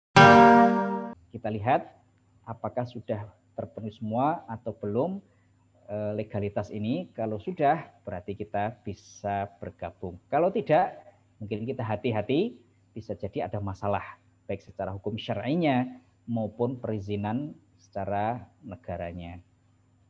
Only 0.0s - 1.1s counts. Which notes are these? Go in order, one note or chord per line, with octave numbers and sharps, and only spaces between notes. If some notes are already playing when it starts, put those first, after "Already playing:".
G3 A#3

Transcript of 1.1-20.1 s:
kita lihat apakah sudah terpenuhi semua atau belum Eh, legalitas ini kalau sudah berarti kita bisa bergabung. Kalau tidak mungkin kita hati-hati bisa jadi ada masalah baik secara hukum syar'inya maupun perizinan secara negaranya.